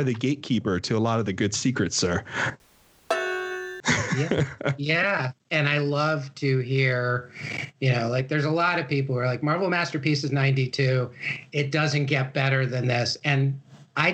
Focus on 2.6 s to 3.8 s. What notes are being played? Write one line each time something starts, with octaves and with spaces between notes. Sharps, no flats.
G#3 F#4 E5 G6 A6 F7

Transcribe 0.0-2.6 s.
the gatekeeper to a lot of the good secrets, sir.